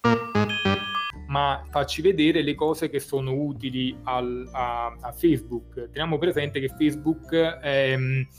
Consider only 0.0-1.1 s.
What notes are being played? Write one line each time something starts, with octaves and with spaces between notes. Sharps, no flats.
A#2 A#3 D6
G#2 G#3
G#6 D#7 G7
G2 G3
D6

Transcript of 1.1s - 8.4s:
ma farci vedere le cose che sono utili al, a, a, Facebook. Teniamo presente che Facebook è,